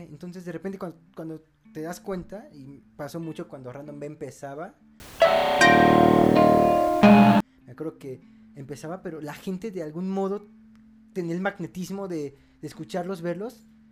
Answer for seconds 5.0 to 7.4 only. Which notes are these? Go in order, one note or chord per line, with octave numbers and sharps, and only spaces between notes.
C#5 D5 E5 F#5
D#1 F4 G6 A#6 D7
D#4 F4
B1 A2 G3 G#3 D4 F5 G#5